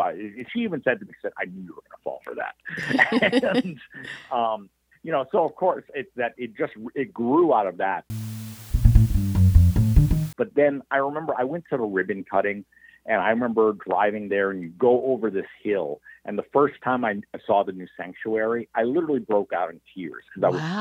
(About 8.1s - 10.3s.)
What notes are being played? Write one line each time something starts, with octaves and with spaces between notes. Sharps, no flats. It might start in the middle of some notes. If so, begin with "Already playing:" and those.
Already playing: A2
B2
A#2
A2
G#2
G2
F#2
F2
A2
D3
D#3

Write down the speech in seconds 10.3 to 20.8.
But then I remember I went to the ribbon cutting, and I remember driving there, and you go over this hill, and the first time I saw the new sanctuary, I literally broke out in tears because I was Wow.